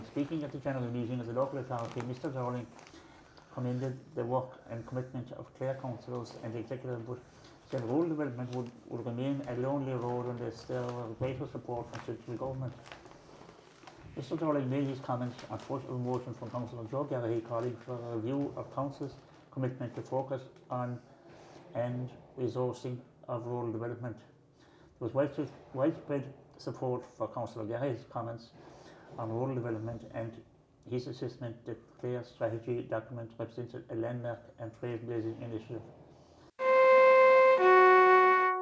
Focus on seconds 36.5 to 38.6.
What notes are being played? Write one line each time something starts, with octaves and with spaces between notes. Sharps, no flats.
C5
F#4